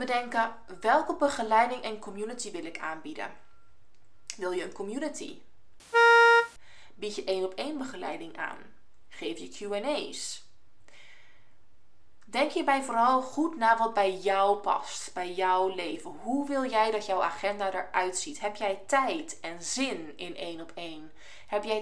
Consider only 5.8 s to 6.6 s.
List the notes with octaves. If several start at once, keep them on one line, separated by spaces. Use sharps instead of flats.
A#4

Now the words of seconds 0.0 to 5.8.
bedenken welke begeleiding en community wil ik aanbieden. Wil je een community?